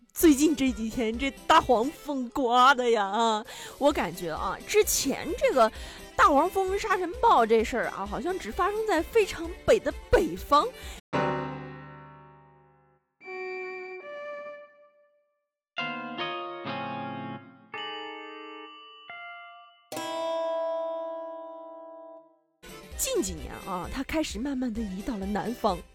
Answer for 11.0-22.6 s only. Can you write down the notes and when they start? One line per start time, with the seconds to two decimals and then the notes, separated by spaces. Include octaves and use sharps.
11.13 D2 F#3 G3 C4 B4
13.23 F#4 D7
14.03 D5
15.78 D#2 B3 C5 F5
16.18 F4 A#4 C#5 D#5
16.65 A2 C#3 F3 A#3 C4 C#4
17.74 D#4 G#4 A4 D6 F#7
19.10 F5
19.92 D#3 E4